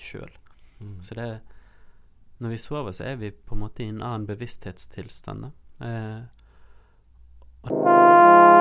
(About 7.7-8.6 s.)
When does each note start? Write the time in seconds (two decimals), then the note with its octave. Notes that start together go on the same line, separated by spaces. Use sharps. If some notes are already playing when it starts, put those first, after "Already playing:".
Already playing: C#2 C3 D#3
7.85 F4
8.17 G#2 F3 G#3